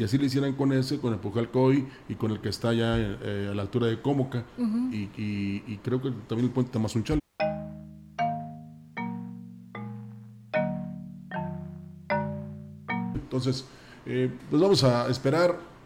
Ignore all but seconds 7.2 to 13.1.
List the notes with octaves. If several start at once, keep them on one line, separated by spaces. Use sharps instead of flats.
D#2 D#3 G#3 D#5
G#2 D#3 A#3 F5
A#2 F#3 A#3
A#2 G#3
D2 D3 F#3 A#3 D#5
F2 D#3 F#3
F#2 D3 G#3 D5
A#2 F#3 A#3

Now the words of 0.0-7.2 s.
Y así le hicieran con ese, con el Pujalcoy y con el que está ya eh, a la altura de Cómoca y, creo que también el puente Tamazunchal.